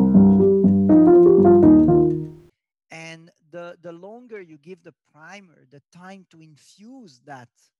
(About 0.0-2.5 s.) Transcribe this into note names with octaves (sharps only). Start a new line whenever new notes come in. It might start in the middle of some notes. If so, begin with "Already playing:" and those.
Already playing: C2
G2
G3
G2
F3 D#4
F4
F3
G4
G2
F4
D#2 D#4
D#3 F4